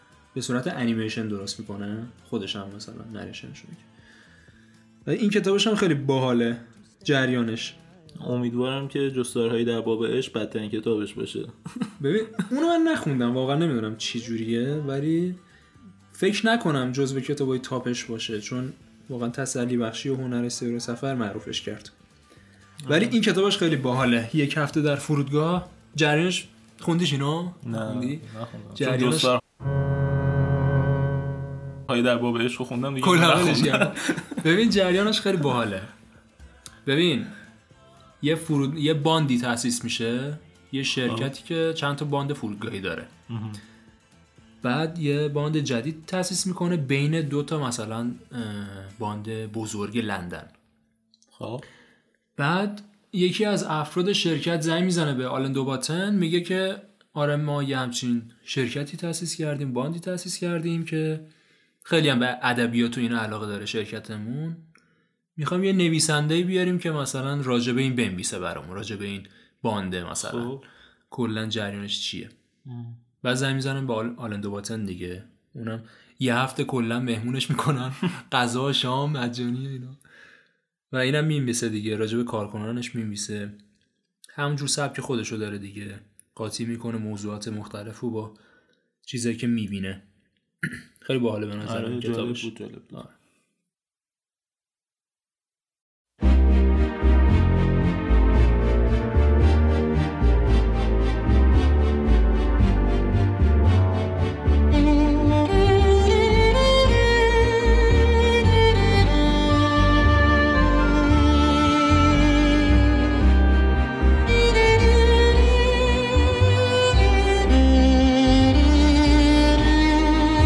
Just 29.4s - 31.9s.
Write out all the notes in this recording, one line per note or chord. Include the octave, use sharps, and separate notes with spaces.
F1 C#3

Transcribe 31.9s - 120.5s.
در باب عشق رو خوندم دیگه. ببین جریانش خیلی باحاله. ببین یه فرود یه باندی تاسیس میشه. یه شرکتی که چند تا باند فرودگاهی داره. بعد یه باند جدید تاسیس می‌کنه بین دو تا مثلا باند بزرگ لندن. خب. بعد یکی از افراد شرکت زنگ می‌زنه به آلن دوباتن میگه که آره ما یه همچین شرکتی تأسیس کردیم باندی تأسیس کردیم که خیلی هم به ادبیات و اینا علاقه داره شرکتمون. می‌خوام یه نویسنده بیاریم که مثلا راجع به این بنویسه برامون راجع به این بانده مثلا. خب. کلا جریانش چیه؟ بعد زنگ می‌زنن به آل- آلن دوباتن دیگه. اونم یه هفته کلا مهمونش می‌کنن. غذا شام مجانی اینا. و اینم می‌نویسه دیگه. راجع به کارکنانش می‌نویسه. همونجور سبک خودشو داره دیگه. قاطی می‌کنه موضوعات مختلف و با چیزایی که می‌بینه. خیلی باحاله به نظرم آره جالب کتابش. بود جالب بود.